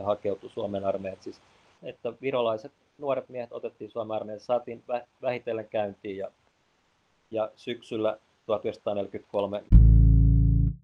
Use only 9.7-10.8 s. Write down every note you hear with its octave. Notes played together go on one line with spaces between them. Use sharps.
A1 C#3